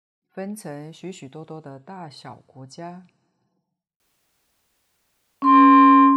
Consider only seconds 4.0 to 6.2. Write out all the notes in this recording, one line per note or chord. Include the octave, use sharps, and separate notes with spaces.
C#4 C6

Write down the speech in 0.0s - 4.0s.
分成许许多多的大小国家。